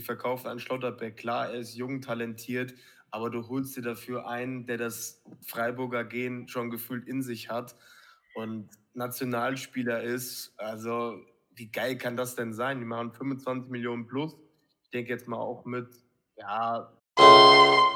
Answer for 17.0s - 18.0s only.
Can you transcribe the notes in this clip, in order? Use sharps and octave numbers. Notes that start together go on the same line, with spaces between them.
C#2 A3 C6